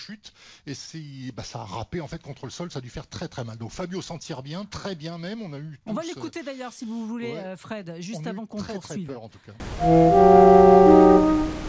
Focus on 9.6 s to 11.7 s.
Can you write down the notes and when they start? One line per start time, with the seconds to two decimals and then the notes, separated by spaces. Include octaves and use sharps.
9.80 E3 F5
10.10 F#3 G4
10.85 D#4